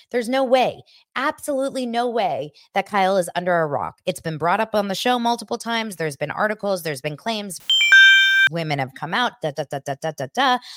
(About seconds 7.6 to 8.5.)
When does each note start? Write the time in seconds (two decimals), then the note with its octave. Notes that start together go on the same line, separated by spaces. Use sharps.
7.70 G7
7.81 D7
7.92 G6